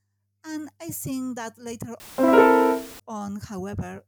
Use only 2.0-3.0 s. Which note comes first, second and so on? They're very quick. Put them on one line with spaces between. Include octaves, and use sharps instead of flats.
C4 E4 E5 A#4 A4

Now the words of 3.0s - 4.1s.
on, however,